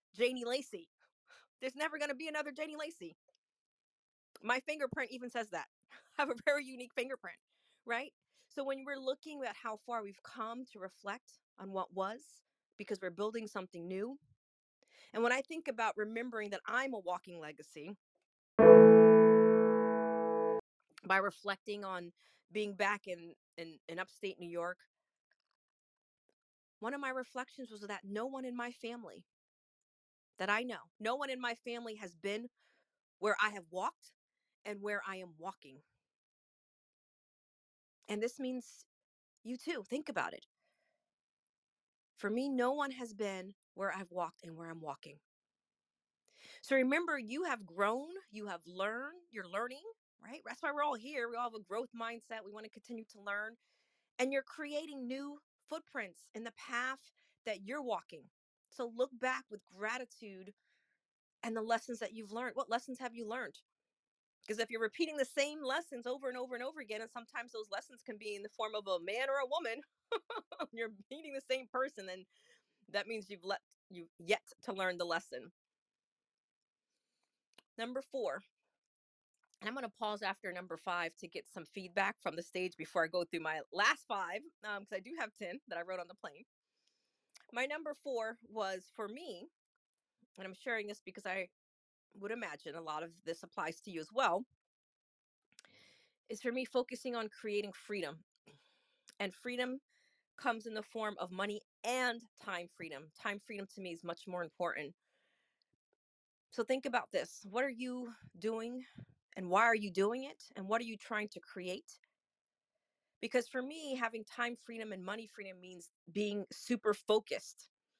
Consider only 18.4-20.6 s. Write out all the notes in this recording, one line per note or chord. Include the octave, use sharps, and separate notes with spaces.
E3 A3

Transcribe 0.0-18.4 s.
Janie Lacey. There's never going to be another Janie Lacey. My fingerprint even says that. I have a very unique fingerprint, right? So when we're looking at how far we've come to reflect on what was, because we're building something new. And when I think about remembering that I'm a walking legacy